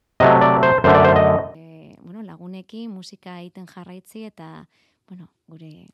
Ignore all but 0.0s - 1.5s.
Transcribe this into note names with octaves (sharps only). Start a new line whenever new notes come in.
C3 F#3 A3 D#5
D5
C5
F#2 D3 A3 C5
D5
C5
D#5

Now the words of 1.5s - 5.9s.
E, bueno, lagunekin musika egiten jarraitzi eta bueno, gure